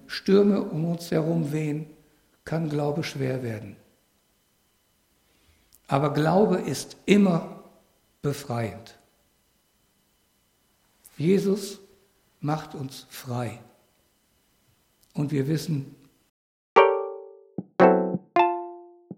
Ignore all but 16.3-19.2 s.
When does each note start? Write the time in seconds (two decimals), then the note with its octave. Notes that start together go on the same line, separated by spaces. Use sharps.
16.76 G4 A4 A#4 C#5 D5 G5
17.80 F#3 B3 C4 E4 F#4 A4
18.36 F4 A5